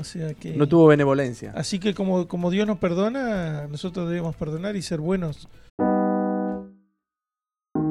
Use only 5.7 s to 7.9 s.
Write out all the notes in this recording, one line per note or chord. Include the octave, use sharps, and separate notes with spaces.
G3 B3 D#4
D#3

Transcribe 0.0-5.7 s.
sea que no tuvo benevolencia. así que como, como Dios nos perdona, nosotros debemos perdonar y ser buenos